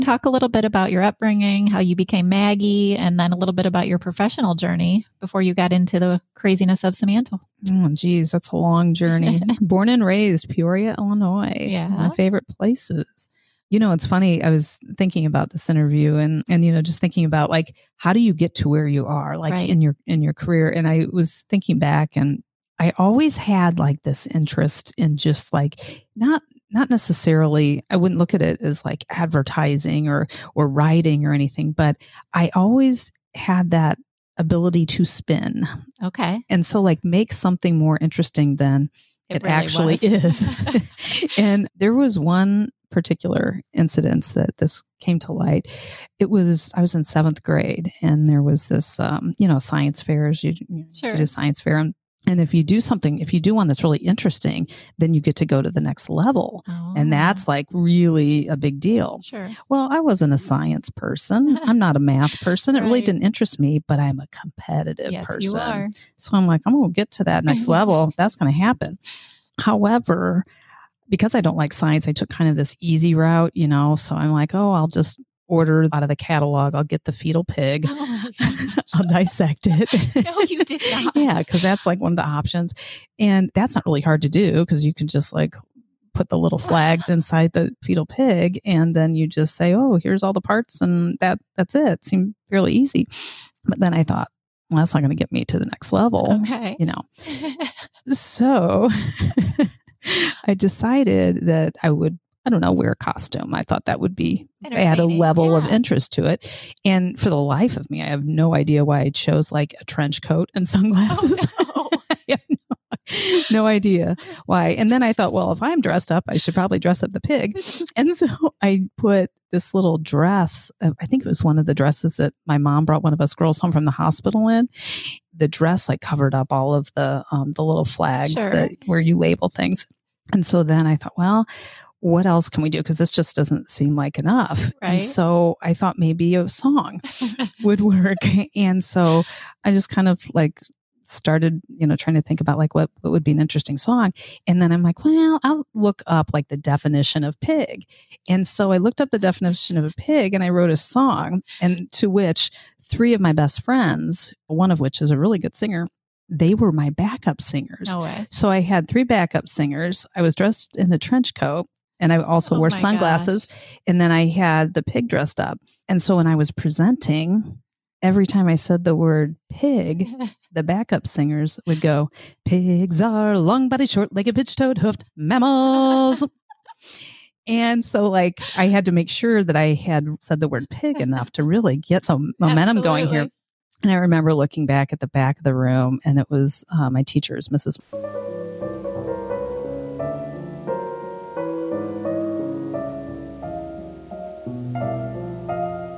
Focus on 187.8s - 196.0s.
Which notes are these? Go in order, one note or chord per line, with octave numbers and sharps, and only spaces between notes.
G#2 C#5
D5
B4 C#5
F3
C2 C5 D5
B4 C#5
C2
A#4 C5
C#2 B4 C#5
C#3
D2 D5 E5
F3
F#3 A#4 C5
F#3
E3 B4 C#5
G#2 C5 D5
E3 C#5 D#5
C#3
C2 D5 E5
C2
E2 D#5 F5
F#3
F#3 D#5 F5
B2
F5
C2 D5 E5
F3
F2 D#5 F5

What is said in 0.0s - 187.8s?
talk a little bit about your upbringing, how you became Maggie, and then a little bit about your professional journey before you got into the craziness of Simantel. Oh, geez, that's a long journey. Born and raised Peoria, Illinois. Yeah. my favorite places. You know, it's funny. I was thinking about this interview, and and you know, just thinking about like how do you get to where you are, like Right. in your in your career. And I was thinking back, and I always had like this interest in just like not not necessarily. I wouldn't look at it as like advertising or or writing or anything, but I always had that ability to spin Okay. and so like make something more interesting than it, really actually was. is. and there was one particular incident that this came to light. It was I was in seventh grade, and there was this, um, you know, science fairs. You, you, Sure. you do science fair, and, and if you do something, if you do one that's really interesting, then you get to go to the next level. Oh, And that's like really a big deal. sure. Well, I wasn't a science person. I'm not a math person. It really didn't interest me, but I'm a competitive Yes, person. you are. So I'm like, I'm going to get to that next level. That's going to happen. However, because I don't like science, I took kind of this easy route, you know. So I'm like, oh, I'll just order out of the catalog. I'll get the fetal pig. Oh. I'll dissect it. No, you did not. yeah, because that's like one of the options. And that's not really hard to do because you can just like put the little flags inside the fetal pig and then you just say, oh, here's all the parts and that that's it. It seemed fairly easy. But then I thought, well, that's not going to get me to the next level. Okay. You know, so I decided that I would, I don't know, wear a costume. I thought that would be add a level of interest to it. And for the life of me, I have no idea why I chose like a trench coat and sunglasses. Oh, no, no idea why. And then I thought, well, if I'm dressed up, I should probably dress up the pig. And so I put this little dress. uh, I think it was one of the dresses that my mom brought one of us girls home from the hospital in. The dress like covered up all of the um, the little flags Sure. that where you label things. And so then I thought, well, what else can we do? Because this just doesn't seem like enough. Right. And so I thought maybe a song would work. And so I just kind of like started, you know, trying to think about like what, what would be an interesting song. And then I'm like, well, I'll look up like the definition of pig. And so I looked up the definition of a pig and I wrote a song and to which three of my best friends, one of which is a really good singer, they were my backup singers. no way. So I had three backup singers. I was dressed in a trench coat and I also Oh wore sunglasses. And then I had the pig dressed up. And so when I was presenting, every time I said the word pig, the backup singers would go, Pigs are long bodied, short legged, pitch toed, hoofed mammals. and so, like, I had to make sure that I had said the word pig enough to really get some momentum going here. And I remember looking back at the back of the room, and it was uh, my teacher's, Mrs.